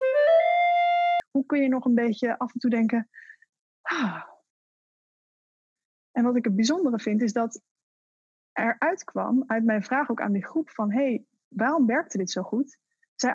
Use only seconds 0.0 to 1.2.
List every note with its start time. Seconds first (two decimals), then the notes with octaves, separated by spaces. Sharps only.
0.01 C5
0.13 D5
0.27 E5
0.40 F5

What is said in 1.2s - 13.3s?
Hoe kun je nog een beetje af en toe denken. Ah. En wat ik het bijzondere vind, is dat eruit kwam, uit mijn vraag ook aan die groep, van hey, waarom werkte dit zo goed? Zij